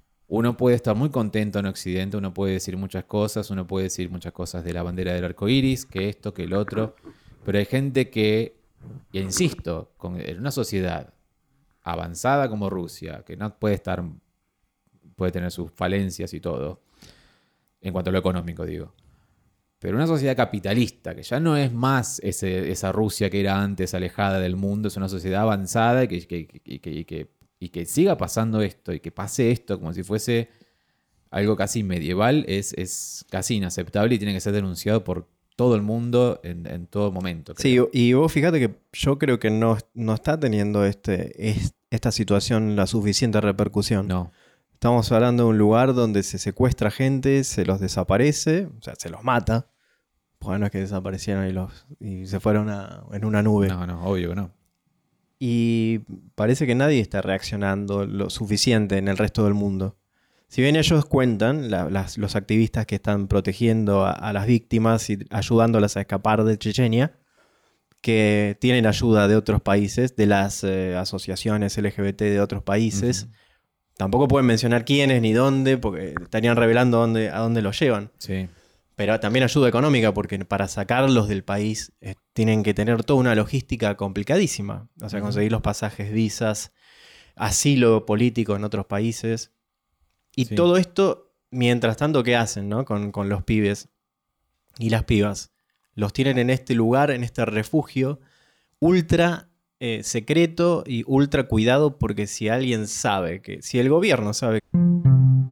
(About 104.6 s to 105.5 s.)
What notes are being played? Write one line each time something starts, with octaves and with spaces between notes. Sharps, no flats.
F3
C3